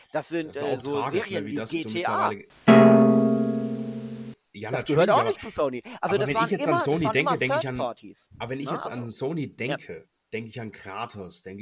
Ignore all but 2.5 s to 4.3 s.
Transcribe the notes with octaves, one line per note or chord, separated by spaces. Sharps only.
C3 A3 A#3 G#4 E5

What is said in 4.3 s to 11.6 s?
Ja, das gehört auch nicht zu Sony. Also aber das wenn waren ich jetzt immer, an Sony denke, denke ich an. Aber wenn ich Na, jetzt an also, Sony denke, ja denke ich an Kratos, denke